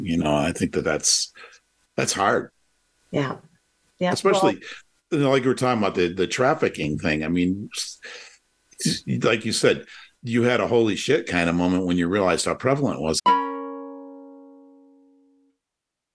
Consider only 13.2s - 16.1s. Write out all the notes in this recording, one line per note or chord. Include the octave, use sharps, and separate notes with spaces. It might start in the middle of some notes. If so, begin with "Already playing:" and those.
C#4 A#4 B5